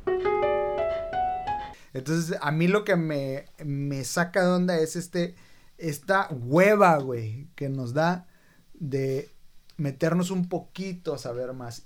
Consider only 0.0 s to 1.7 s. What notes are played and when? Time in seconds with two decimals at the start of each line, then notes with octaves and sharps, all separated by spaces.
0.07 F#4
0.25 G#4
0.42 D5
0.78 E5
1.13 F#5
1.47 G#5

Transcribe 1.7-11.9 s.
Entonces, a mí lo que me, me saca de onda es este, esta hueva, güey, que nos da de meternos un poquito a saber más.